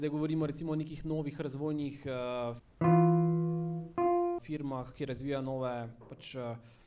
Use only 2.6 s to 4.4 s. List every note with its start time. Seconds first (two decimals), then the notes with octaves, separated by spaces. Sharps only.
2.81 E3 F4
3.98 F4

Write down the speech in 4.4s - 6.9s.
firmah, ki razvijajo nove pač, uh,